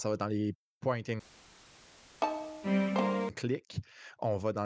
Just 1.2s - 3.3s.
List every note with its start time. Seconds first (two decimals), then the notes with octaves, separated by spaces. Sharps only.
2.22 D#4 A5
2.64 G3 C4
2.96 D3 A#3 C5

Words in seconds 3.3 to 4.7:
click, on va dans